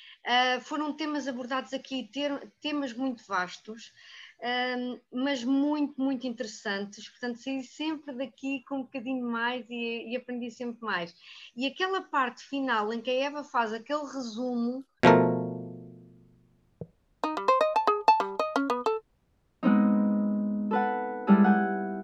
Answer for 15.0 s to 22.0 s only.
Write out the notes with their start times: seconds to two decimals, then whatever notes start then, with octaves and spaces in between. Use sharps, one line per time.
15.03 B2 F3 A3 A#4
17.24 D#4
17.37 G3
17.48 C5
17.61 D#5
17.76 A5
17.87 G#4
18.08 A5
18.20 G3
18.39 D#5
18.56 C#4
18.70 B3
18.86 A4
19.63 G#3 B3 C4 D#4
20.71 A4 B4 F#5
21.27 G3 G#3 E4 G#4 A4
21.44 F#5 G#5 G6